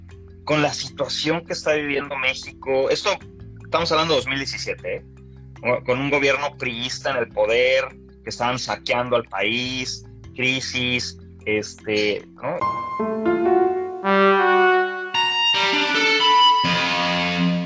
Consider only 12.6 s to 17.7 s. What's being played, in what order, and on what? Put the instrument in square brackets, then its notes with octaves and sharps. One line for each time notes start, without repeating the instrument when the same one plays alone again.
[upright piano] C6
A3
F4
F#4
[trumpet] G3
F#4
[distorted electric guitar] A#5
G3
D4
A4
B5
F2